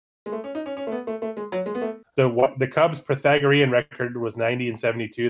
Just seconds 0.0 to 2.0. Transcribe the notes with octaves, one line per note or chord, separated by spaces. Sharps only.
G#3
A3
C#4
D#4
C#4
C#4
A3
B3
A3
A3
G#3
F#3
G#3
B3
A3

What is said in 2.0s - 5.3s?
The the Cubs Pythagorean record was 90 and 72.